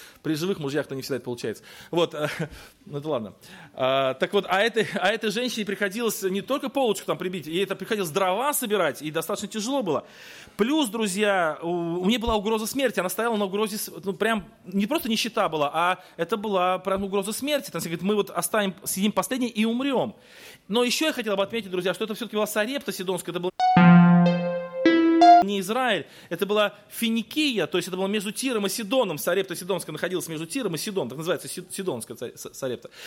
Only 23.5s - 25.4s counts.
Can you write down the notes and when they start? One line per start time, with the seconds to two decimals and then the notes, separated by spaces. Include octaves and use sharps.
23.60 F#5
23.77 F3
24.26 C5
24.86 E4
25.21 F5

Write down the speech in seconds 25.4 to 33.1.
не Израиль, это была Финикия, то есть это было между Тиром и Сидоном. Сарепта Сидонская находилась между Тиром и Сидоном, так называется Сидонская Сарепта.